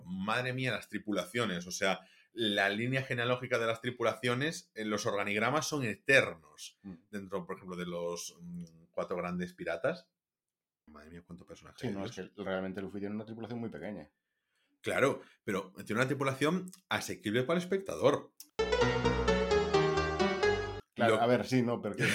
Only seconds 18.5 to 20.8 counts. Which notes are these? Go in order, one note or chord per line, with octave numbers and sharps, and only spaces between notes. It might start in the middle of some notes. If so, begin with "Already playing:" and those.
B1 A4
B4
B2 A#4
B1 A#4
F#3 A4
D#2 G#4
D#3 G4
D#2 G4
G3 F#4
G1 G#4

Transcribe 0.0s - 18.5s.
madre mía, las tripulaciones, o sea, la línea genealógica de las tripulaciones, en los organigramas son eternos. Mm. Dentro, por ejemplo, de los mm, cuatro grandes piratas. Madre mía, cuántos personajes. Sí, no, es que realmente Luffy tiene una tripulación muy pequeña. Claro, pero tiene una tripulación asequible para el espectador.